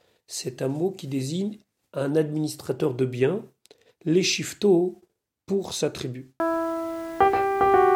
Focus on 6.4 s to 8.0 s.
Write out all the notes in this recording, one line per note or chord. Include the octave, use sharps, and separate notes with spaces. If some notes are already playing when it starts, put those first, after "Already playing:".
Already playing: E4
G4
G4
G4
F#4